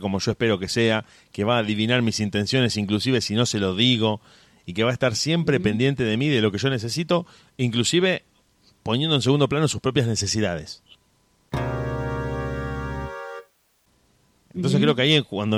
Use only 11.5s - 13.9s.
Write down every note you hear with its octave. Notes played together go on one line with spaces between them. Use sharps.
C#2 B2 G4 A#4 C#5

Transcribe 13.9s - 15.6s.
Entonces creo que ahí es cuando